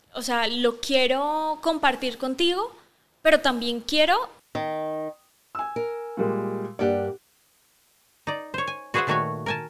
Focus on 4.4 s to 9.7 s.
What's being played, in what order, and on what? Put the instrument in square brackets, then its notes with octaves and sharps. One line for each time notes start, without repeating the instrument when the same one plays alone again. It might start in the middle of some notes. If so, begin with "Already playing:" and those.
[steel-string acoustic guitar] D#3
[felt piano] G#5 E6
[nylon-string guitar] A#4
[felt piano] A#2 G3 G#3
[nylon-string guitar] G2 A#3 G4 [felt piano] D5 F#5
[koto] D#4 D5
C5 C#5
G#5
F#4 G#4 B4 C5 E5 F#5
A#2 D#3 A3 F#4 B4 C#5
A#4 G#5 A5